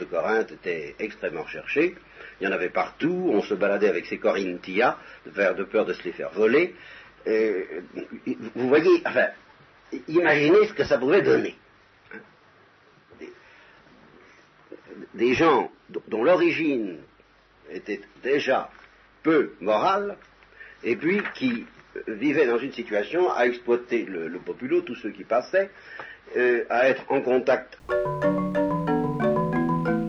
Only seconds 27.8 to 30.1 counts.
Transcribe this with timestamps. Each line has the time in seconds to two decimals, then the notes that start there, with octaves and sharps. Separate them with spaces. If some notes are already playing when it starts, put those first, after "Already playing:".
27.89 F#4 B4 D5
28.05 D3
28.22 F#3 D4 B4 D5
28.38 F#3
28.55 D4 B4 D5
28.71 E3
28.87 B3 D4 A4
29.04 D3
29.20 A3 F#4 D5
29.36 E3
29.53 B3 E4
29.69 E3
29.85 A3 E4 B4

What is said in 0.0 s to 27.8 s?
Corinthe étaient extrêmement recherchés, il y en avait partout, on se baladait avec ses Corinthia, de peur de se les faire voler, vous voyez, enfin, imaginez ce que ça pouvait donner. Des, gens dont l'origine était déjà peu morale, et puis qui vivaient dans une situation à exploiter le, populo, tous ceux qui passaient, euh, à être en contact